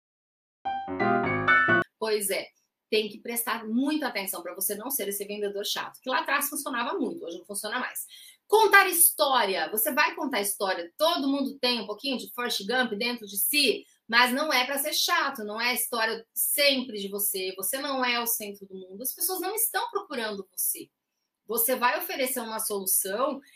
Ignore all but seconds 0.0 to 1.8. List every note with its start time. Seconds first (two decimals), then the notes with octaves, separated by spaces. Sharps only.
0.65 G5
0.87 F#2
1.00 B2 G#3 F4 G4 B6
1.24 G#1 C#7
1.48 E6 F#6 A6 C#7
1.68 A2 F3 E5 C#6 F#6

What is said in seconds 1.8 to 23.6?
Pois é, tem que prestar muita atenção para você não ser esse vendedor chato, que lá atrás funcionava muito, hoje não funciona mais. Contar história. Você vai contar história. Todo mundo tem um pouquinho de Forrest Gump dentro de si. Mas não é para ser chato, não é a história sempre de você, você não é o centro do mundo, as pessoas não estão procurando você. Você vai oferecer uma solução,